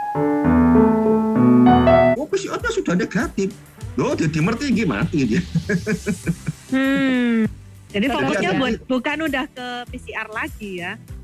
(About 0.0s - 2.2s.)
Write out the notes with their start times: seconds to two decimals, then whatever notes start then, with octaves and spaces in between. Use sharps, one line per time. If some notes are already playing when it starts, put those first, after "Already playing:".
Already playing: G#5
0.15 D3
0.44 E2
0.75 A3
1.06 A3
1.35 B2
1.66 E2 F#5
1.87 E5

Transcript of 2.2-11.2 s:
Oh PCR-nya sudah negatif. Loh dia dimer tinggi mati dia. Hmm. Jadi fokusnya buat, bukan udah ke PCR lagi ya?